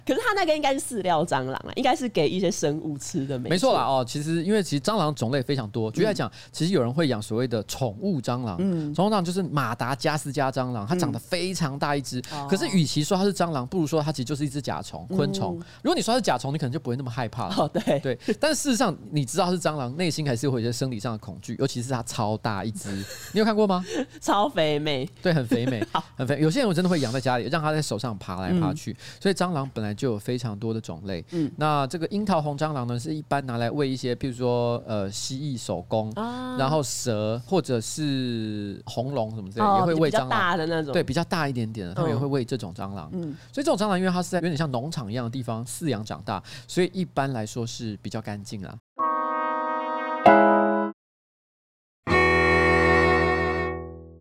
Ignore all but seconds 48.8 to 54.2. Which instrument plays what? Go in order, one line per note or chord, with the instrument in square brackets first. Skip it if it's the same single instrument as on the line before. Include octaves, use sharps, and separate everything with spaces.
[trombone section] B3 C4 D#4 [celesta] C#6
[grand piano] G#3 E4 [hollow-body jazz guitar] C#5 E5 F5 [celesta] G#5 B5 F#6
[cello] E2 F#4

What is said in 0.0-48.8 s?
可是它那个应该是饲料蟑螂啊，应该是给一些生物吃的。没错啦哦，其实因为其实蟑螂种类非常多，举例来讲，其实有人会养所谓的宠物蟑螂。嗯，宠物蟑螂就是马达加斯加蟑螂，它长得非常大一只。可是与其说它是蟑螂，不如说它其实就是一只甲虫、昆虫。如果你说它是甲虫，你可能就不会那么害怕了。哦，对对。但是事实上，你知道它是蟑螂，内心还是会有一些生理上的恐惧，尤其是它超大一只。你有看过吗？超肥美，对，很肥美，很肥。有些人我真的会养在家里，让它在。手上爬来爬去，所以蟑螂本来就有非常多的种类。嗯，那这个樱桃红蟑螂呢，是一般拿来喂一些，譬如说呃蜥蜴、守宫，然后蛇或者是红龙什么之类的，也会喂蟑螂。大的那种，对，比较大一点点的，他们也会喂这种蟑螂。嗯，所以这种蟑螂因为它是在有点像农场一样的地方饲养长大，所以一般来说是比较干净啦。